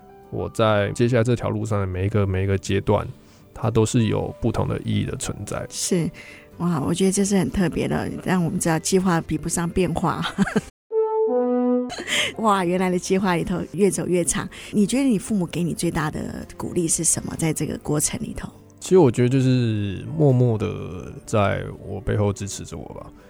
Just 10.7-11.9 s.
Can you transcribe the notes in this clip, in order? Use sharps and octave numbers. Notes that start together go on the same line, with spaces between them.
A4
B3